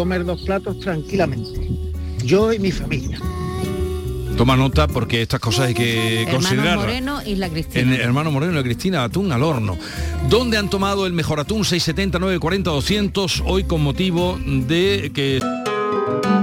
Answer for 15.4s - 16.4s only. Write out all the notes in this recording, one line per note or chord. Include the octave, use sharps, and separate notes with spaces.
B3 E5
G#3
G4 B4
B2 D3
G3 A3 B3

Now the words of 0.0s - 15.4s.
comer dos platos tranquilamente. Yo y mi familia. Toma nota porque estas cosas hay que Hermano considerar. Moreno, Isla En Cristina. Hermano Moreno y Cristina, atún al horno. ¿Dónde han tomado el mejor atún? 670, 940, 200. Hoy con motivo de que